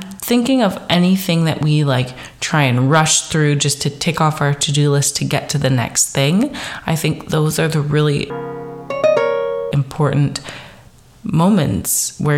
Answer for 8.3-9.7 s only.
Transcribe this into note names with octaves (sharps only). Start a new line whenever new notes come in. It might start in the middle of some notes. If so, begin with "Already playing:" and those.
Already playing: C#3 F3 B3 A#4
C#5
D#5
A#4 C#5